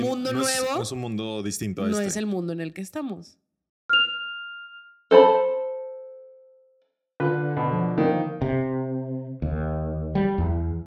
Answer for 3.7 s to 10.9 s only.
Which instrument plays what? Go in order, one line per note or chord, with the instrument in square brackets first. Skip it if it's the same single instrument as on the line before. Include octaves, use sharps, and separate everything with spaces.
[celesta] F6 F7
[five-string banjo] A4 C5 A5 B5
[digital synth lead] D3 [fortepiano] F4 B4
[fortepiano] B2
[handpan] F3
[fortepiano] D#3 [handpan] A#3
[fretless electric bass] C3
D#2
G3
E2